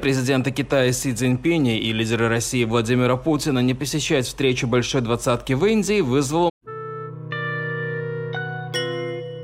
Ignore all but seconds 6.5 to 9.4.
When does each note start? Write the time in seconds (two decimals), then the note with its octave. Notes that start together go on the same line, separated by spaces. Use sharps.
6.67 B2 D#3 A4
7.32 A#4 D5
8.35 F#5 F#6
8.74 C4 F4 B4 A#6 F#7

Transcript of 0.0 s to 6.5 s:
президента Китая Си Цзиньпиня и лидера России Владимира Путина не посещать встречу Большой Двадцатки в Индии вызвало